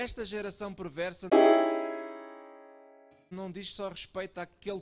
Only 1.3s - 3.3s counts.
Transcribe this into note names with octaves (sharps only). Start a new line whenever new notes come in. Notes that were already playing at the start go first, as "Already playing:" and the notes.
C#4 D#4 E4 G4 G#4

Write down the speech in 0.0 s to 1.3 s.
esta geração perversa